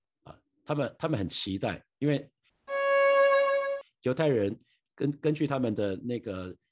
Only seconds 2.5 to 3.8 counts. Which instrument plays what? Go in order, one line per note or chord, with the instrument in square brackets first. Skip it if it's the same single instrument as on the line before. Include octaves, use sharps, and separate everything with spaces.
[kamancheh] C#5